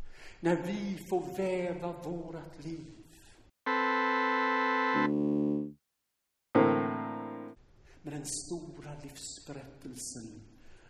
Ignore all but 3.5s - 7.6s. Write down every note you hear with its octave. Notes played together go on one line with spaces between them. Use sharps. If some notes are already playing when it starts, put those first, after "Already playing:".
C4 A4 B4
D2
A2 D3 E3 A#3 C4